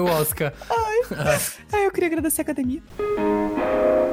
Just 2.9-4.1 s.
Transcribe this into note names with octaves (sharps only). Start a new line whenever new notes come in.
G#4
G#3 D#4 G#4
C#4 F4 G#4 B4 C5 D#5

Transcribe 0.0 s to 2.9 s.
Oscar. Ai, eu queria agradecer a academia.